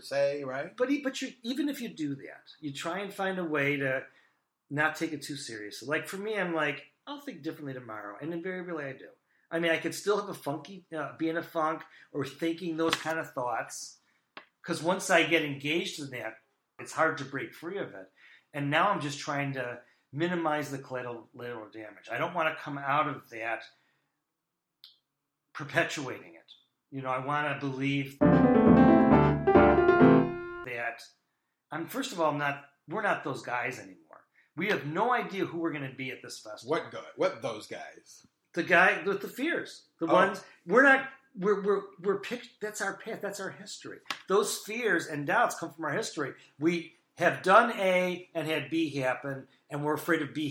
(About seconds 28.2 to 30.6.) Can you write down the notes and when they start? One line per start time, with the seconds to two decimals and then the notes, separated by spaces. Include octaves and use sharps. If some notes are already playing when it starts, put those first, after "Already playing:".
28.21 E2 D3 F3 D4
28.32 C4
28.43 B3
28.54 A3
28.66 E2 D3 F3 A3
28.77 C4
28.88 E4
28.99 E4
29.11 D2 D3 G3 D4 A4
29.47 G4
29.55 D2 D3 G3 D4 F4 A4
29.78 F4
29.88 F4
30.00 C3 E3 A3 C4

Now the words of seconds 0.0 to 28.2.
say, right? But but you even if you do that, you try and find a way to not take it too seriously. Like for me, I'm like I'll think differently tomorrow, and invariably I do. I mean, I could still have a funky, uh, be in a funk or thinking those kind of thoughts, because once I get engaged in that, it's hard to break free of it. And now I'm just trying to minimize the collateral damage. I don't want to come out of that perpetuating it. You know, I want to believe